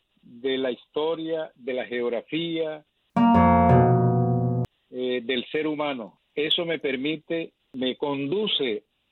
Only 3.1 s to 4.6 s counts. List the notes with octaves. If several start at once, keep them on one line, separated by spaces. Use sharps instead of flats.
A#3
F2
B2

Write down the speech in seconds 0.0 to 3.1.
de la historia, de la geografía,